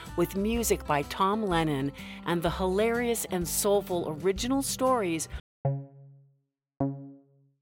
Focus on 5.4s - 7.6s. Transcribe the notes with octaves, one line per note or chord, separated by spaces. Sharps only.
C#3
C#3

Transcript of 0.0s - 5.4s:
with music by Tom Lennon and the hilarious and soulful original stories